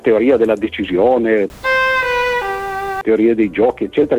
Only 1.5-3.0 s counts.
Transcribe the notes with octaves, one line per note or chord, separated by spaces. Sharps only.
C5
B4
G4